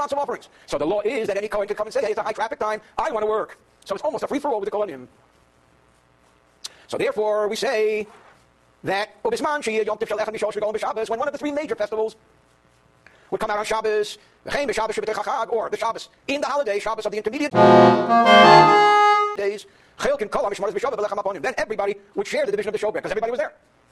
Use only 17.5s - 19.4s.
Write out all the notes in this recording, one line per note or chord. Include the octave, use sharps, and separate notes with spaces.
B2 F3 G#3
A#3
G#3 A#3 C5 C6
D#3 F4 G#4 A5
G#4